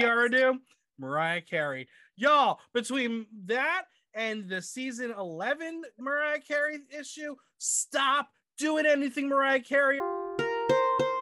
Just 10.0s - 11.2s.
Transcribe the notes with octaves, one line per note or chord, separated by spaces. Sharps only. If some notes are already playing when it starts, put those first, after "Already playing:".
Already playing: F4 G4
A#4
C5
C5